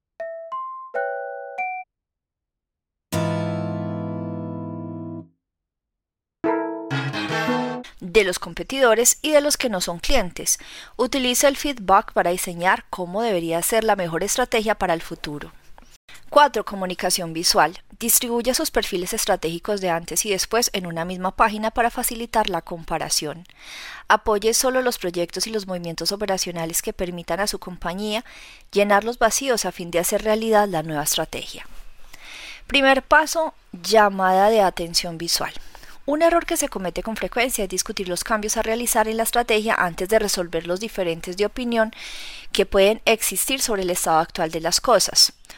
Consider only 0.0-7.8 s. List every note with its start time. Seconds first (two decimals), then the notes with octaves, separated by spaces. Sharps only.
0.20 E5
0.52 C6
0.94 B4 C#5 E5 G5 F#6
1.58 F#5 D7
3.12 G#2 E3 B3 E4 F4 A4
6.44 E4 A4 A#4
6.91 C3
7.13 G2 D#4
7.28 D#3 A3 A4
7.48 B3